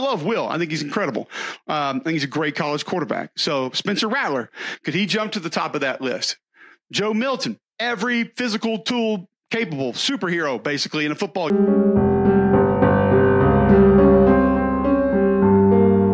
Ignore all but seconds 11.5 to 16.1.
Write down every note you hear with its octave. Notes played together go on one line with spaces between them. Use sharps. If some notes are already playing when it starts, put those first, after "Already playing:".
Already playing: G3 G#3
C#4
F1
G3
G1
G1
C3
C#2
G3
C#4
C4
C4
C#4
G3
G2
A#3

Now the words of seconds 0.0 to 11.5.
love Will. I think he's incredible. Um, I think he's a great college quarterback. So Spencer Rattler, could he jump to the top of that list? Joe Milton, every physical tool capable superhero basically in a football